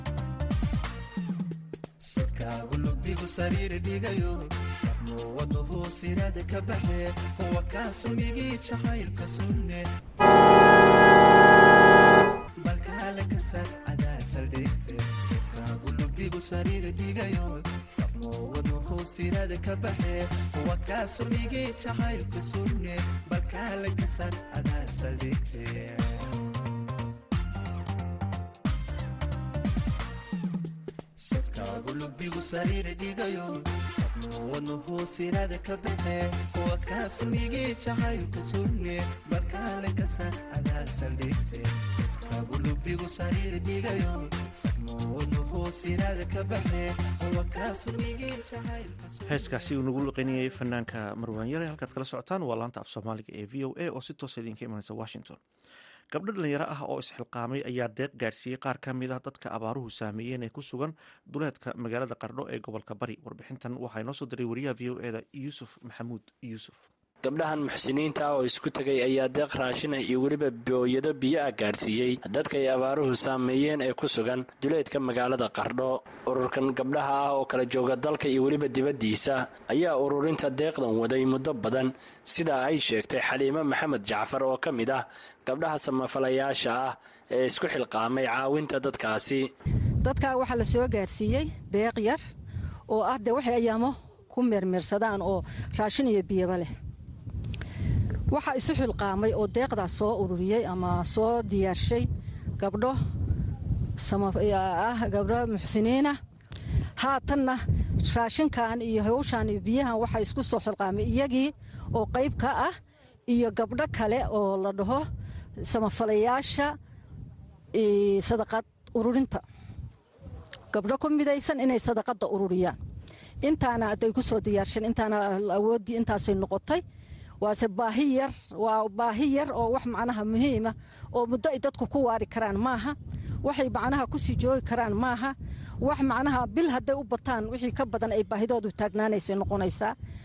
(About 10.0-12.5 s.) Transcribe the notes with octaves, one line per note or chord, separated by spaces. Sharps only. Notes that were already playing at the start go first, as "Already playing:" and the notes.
D#2 B2 G3 G#4 G#5 B5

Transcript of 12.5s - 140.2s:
balkaale ka sar adaa saldhigte sudkaagu lubigu sariira dhigayo saxmoo wadnuhu sirada ka baxee kuwa kaa sumigii jacaylka sunne balkaale ka sar adaa saldhigte sodkaagu lubigu sariira dhigayo wadnuhu sirada ka baxee kuwa kaa sumigii jacaylka sunne balkaale ka sar adaa saldhigte sodkaagu lubigu sariira dhigayo sabnuu wadnuhu sirada ka baxee kuwa kaa sumigii jacaylka heeskaasi uu nagu luqeynayay fanaanka marwaanyare halkaad kala socotaan waa laanta af soomaaliga ee v o a oo si toosa idinka imanaysa washington gabdho dhalinyaro ah oo isxilqaamay ayaa deeq gaadhsiiyey qaar ka mid ah dadka abaaruhu saameeyeen ee ku sugan duleedka magaalada qardho ee gobolka bari. Warbixintan waxaa inoo soo diray wariyaha v o eda yuusuf maxamuud yuusuf gabdhahan muxsiniinta ah oo isku tegay ayaa deeq raashina iyo weliba booyado biyo ah gaadhsiiyey dadka ay abaaruhu saameeyeen ee ku sugan duleedka magaalada qardho. Ururkan gabdhaha ah oo kala jooga dalka iyo weliba dibaddiisa ayaa ururinta deeqdan waday muddo badan. Sidaa ay sheegtay xaliimo maxamed jacfar oo ka mid ah gabdhaha samafalayaasha ah ee isku xilqaamay caawinta dadkaasi. Dadkaa waxaa la soo gaarsiiyey deeq yar oo ah dee waxay ayaamo ku meermeersadaan oo raashin iyo biyaba leh waxaa isu xilqaamay oo deeqdaas soo ururiyey ama soo diyaarshay gabdho ah gabdho muxsiniina. Haatanna raashinkan iyo hawshan iyo biyahan waxaa isku soo xilqaamay iyagii oo qayb ka ah iyo gabdho kale oo la dhaho samafalayaasha sadaqad ururinta. Gabdho ku midaysan inay sadaqadda ururiyaan. Intaana aday ku diyaarsheen intaana awooddii intaasay noqotay waase baahi yar waa baahi yar oo wax macnaha muhiima oo muddo ay dadku ku waari karaan maaha. Waxay macnaha ku sii joogi karaan maaha. Wax macnaha bil hadday u bataan wixii ka badan ay baahidoodu taagnaanaysay noqonaysaa